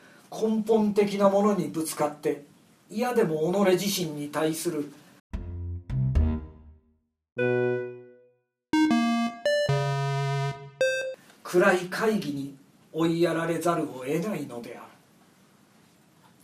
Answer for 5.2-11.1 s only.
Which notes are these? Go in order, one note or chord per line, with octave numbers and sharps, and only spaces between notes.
F2
C2
D#2
B2 B4
D#4
A#3
D5
C#3
C5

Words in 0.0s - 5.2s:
根本的なものにぶつかって嫌でも己自身に対する